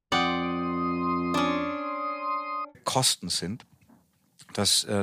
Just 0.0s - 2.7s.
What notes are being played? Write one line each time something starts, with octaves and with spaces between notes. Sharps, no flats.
F2 D5 F#5 G5 C6 D#6
C#4 D4